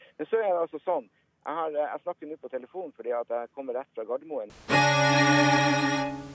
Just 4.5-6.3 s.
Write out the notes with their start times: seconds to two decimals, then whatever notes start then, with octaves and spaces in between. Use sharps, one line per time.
4.69 C#3 D4 G#5 A#6